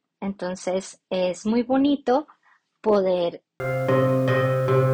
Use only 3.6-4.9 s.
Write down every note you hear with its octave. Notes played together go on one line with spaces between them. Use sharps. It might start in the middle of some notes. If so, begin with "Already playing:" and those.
Already playing: C3 F5
C3 D#5
C3 D#5
C3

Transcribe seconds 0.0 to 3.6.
Entonces es muy bonito poder